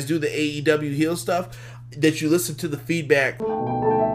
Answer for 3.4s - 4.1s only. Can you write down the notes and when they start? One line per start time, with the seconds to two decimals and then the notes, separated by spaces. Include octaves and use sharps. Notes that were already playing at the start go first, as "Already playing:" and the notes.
Already playing: A3
3.49 G5
3.58 B2
3.67 G5
3.82 A3 A5
3.91 G5
3.99 E5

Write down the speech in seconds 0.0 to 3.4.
do the AEW heel stuff, that you listen to the feedback